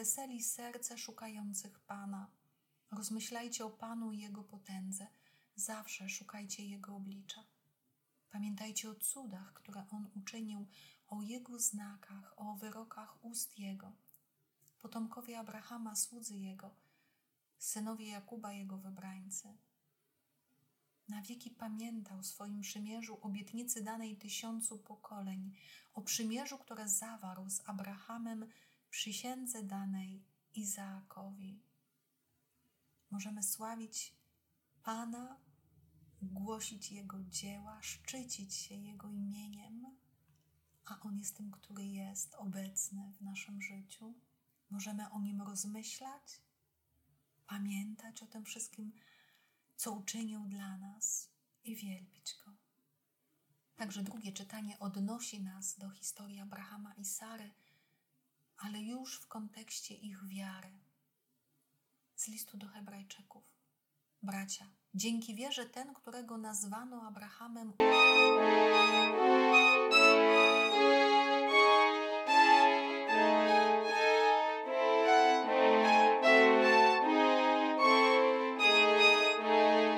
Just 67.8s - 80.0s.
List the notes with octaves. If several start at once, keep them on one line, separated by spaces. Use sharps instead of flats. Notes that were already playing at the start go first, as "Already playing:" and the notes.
Already playing: A3 C4 D#4 A4
D#6
A3 D#4 G#4
D#6
C4 F#4 A4
D#6
A3 C#4 E4 E6
D#6
C#4 G#4
D#4 G#4 C#6
C#4 E4 G#4 A5
A3 D#4 G#4 A5
G#5
D#4 A4 G#5
C4 E4 A4
F#5
A3 C4 D#4
G#5
A3 C4 F#4 E5
A5
C4 D#4 G#4
C4 E4 A4 C#6
A3 D#4 G#4 D#6
D#6
A3 D#4 G#4